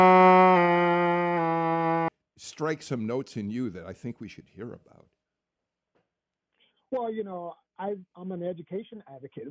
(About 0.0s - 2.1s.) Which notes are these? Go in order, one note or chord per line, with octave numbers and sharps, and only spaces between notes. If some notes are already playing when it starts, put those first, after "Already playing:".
Already playing: F#3
F3
E3